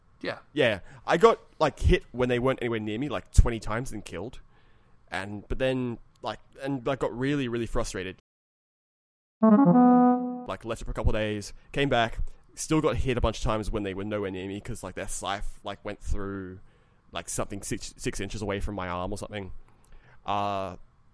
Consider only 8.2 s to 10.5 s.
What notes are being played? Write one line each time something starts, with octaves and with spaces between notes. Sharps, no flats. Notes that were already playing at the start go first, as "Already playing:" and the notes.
A3
G#3
C#4
F3
B3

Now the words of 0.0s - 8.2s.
Yeah. yeah, I got like hit when they weren't anywhere near me like twenty times and killed, and but then like and like got really really frustrated.